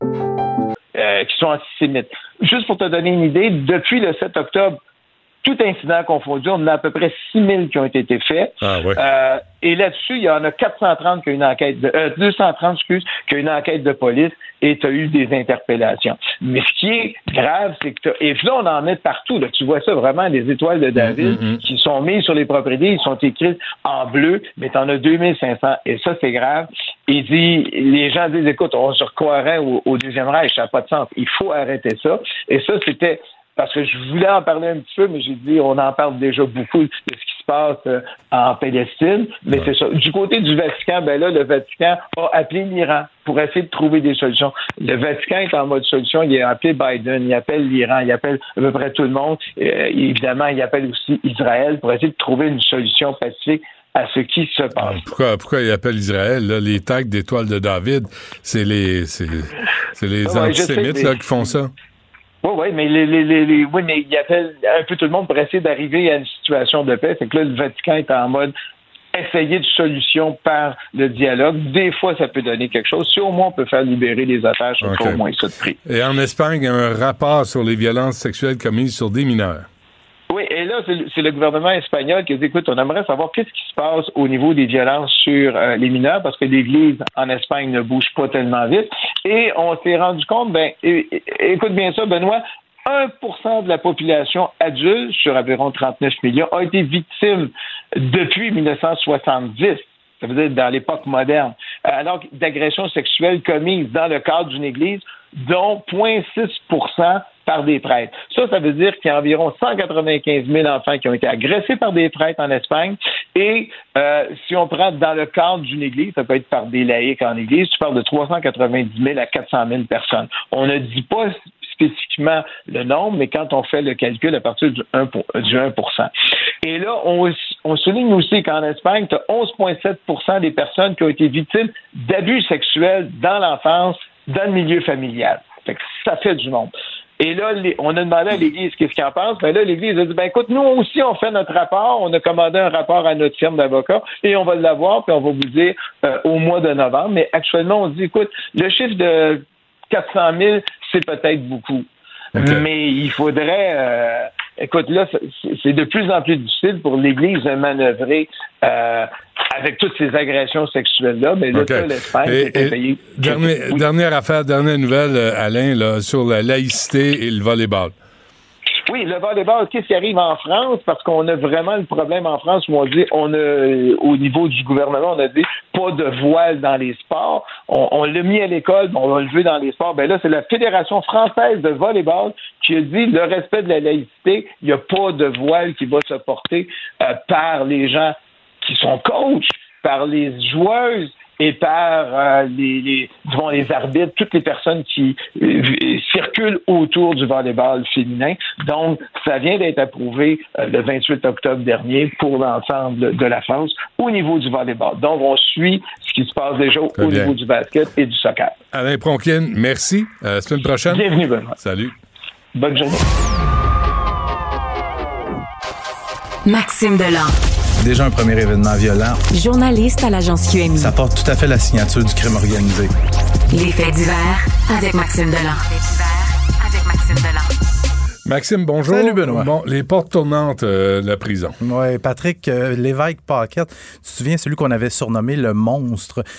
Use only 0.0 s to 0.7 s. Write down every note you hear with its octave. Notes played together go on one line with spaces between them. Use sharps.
C3 A3 A4
G4
G5
A2 A3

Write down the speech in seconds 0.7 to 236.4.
qui sont antisémites. Juste pour te donner une idée, depuis le 7 octobre, tout incident confondu, on en a à peu près 6 000 qui ont été faits. Ah ouais. Euh, et là-dessus, il y en a 430 qui ont une enquête de, euh, 230, excuse, qui ont une enquête de police et tu as eu des interpellations. Mais ce qui est grave, c'est que et là, on en met partout. Là. Tu vois ça vraiment, les étoiles de David Mm, qui sont mises sur les propriétés, ils sont écrites en bleu, mais tu en as 2500 et ça, c'est grave. Il dit, les gens disent, écoute, on se recroirait au, au deuxième Reich, ça n'a pas de sens. Il faut arrêter ça. Et ça, c'était parce que je voulais en parler un petit peu, mais j'ai dit, on en parle déjà beaucoup de ce qui se passe euh, en Palestine. Mais c'est ça. Du côté du Vatican, ben là, le Vatican a appelé l'Iran pour essayer de trouver des solutions. Le Vatican est en mode solution. Il a appelé Biden, il appelle l'Iran, il appelle à peu près tout le monde. Euh, évidemment, il appelle aussi Israël pour essayer de trouver une solution pacifique à ce qui se passe. Pourquoi, pourquoi il appelle Israël, là, les tags d'étoiles de David? C'est les, c'est, les Ouais, je sais, antisémites, mais- là, qui font ça. Oui, oui, mais les, les, les, les- oui, mais il appelle un peu tout le monde pour essayer d'arriver à une situation de paix. C'est que là, le Vatican est en mode essayer de solution par le dialogue. Des fois, ça peut donner quelque chose. Si au moins on peut faire libérer les otages, ça Ok. sera au moins ça de prix. Et en Espagne, il y a un rapport sur les violences sexuelles commises sur des mineurs. Oui, et là, c'est le- gouvernement espagnol qui dit, écoute, on aimerait savoir qu'est-ce qui se passe au niveau des violences sur euh, les mineurs, parce que l'Église en Espagne ne bouge pas tellement vite. Et on s'est rendu compte, ben, écoute bien ça, Benoît, 1% de la population adulte, sur environ 39 millions, a été victime depuis 1970 ça veut dire dans l'époque moderne, euh, alors d'agressions sexuelles commises dans le cadre d'une église, dont 0,6 par des prêtres. Ça, ça veut dire qu'il y a environ 195 000 enfants qui ont été agressés par des prêtres en Espagne. Et euh, si on prend dans le cadre d'une église, ça peut être par des laïcs en église, tu parles de 390 000 à 400 000 personnes. On ne dit pas spécifiquement le nombre, mais quand on fait le calcul à partir du 1, du 1 Et là, on, souligne aussi qu'en Espagne, tu as 11,7% des personnes qui ont été victimes d'abus sexuels dans l'enfance, dans le milieu familial. Fait que ça fait du monde. Et là, on a demandé à l'Église qu'est-ce qu'elle en pense. Ben là, l'Église a dit, ben écoute, nous aussi, on fait notre rapport. On a commandé un rapport à notre firme d'avocats et on va l'avoir, puis on va vous dire euh, au mois de novembre. Mais actuellement, on dit, écoute, le chiffre de 400 000, c'est peut-être beaucoup. Mais il faudrait... Euh, écoute, là, c'est de plus en plus difficile pour l'Église de manœuvrer euh, avec toutes ces agressions sexuelles-là. Mais là, okay. l'Espagne payé. Dernière affaire, dernière nouvelle, euh, Alain, là, sur la laïcité et le volleyball. Oui, le volleyball, qu'est-ce qui arrive en France? Parce qu'on a vraiment le problème en France où on dit, on a, au niveau du gouvernement, on a dit pas de voile dans les sports. On, l'a mis à l'école, on l'a levé dans les sports. Ben là, c'est la Fédération française de volleyball qui a dit le respect de la laïcité, il n'y a pas de voile qui va se porter euh, par les gens qui sont coachs, par les joueuses et par euh, les, les, les arbitres, toutes les personnes qui euh, circulent autour du volleyball féminin. Donc, ça vient d'être approuvé euh, le 28 octobre dernier pour l'ensemble de la France au niveau du volleyball. Donc, on suit ce qui se passe déjà au niveau du basket et du soccer. Alain Pronkin, merci. À la semaine prochaine. Bienvenue, Benoît. Salut. Bonne journée. Maxime Delan déjà un premier événement violent. Journaliste à l'agence QMI. Ça porte tout à fait la signature du crime organisé. Les faits divers avec Maxime Delan. Les faits divers avec Maxime Delan. Maxime, bonjour. Salut, Benoît. Bon, les portes tournantes euh, de la prison. Oui, Patrick euh, Lévesque Paquette, tu te souviens, celui qu'on avait surnommé le monstre,